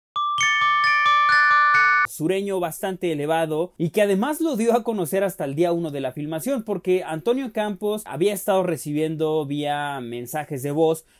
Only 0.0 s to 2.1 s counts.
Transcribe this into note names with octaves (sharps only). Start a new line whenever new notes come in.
D6
A6 C#7 G7
D6
A6 D7
D6
F#6 A6
D6
F#6 C#7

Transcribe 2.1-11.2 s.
sureño bastante elevado y que además lo dio a conocer hasta el día 1 de la filmación porque Antonio Campos había estado recibiendo vía mensajes de voz